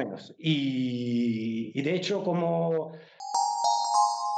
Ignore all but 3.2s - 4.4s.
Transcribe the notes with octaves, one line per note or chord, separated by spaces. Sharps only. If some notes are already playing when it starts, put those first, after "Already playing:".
Already playing: G5 G#5
G5 A#5
F5 G#5
A#5
G#5 C6